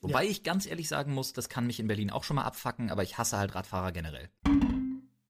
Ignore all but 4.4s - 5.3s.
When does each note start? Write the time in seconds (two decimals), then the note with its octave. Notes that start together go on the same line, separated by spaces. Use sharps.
4.45 D4
4.53 C#4
4.61 B3
4.69 C4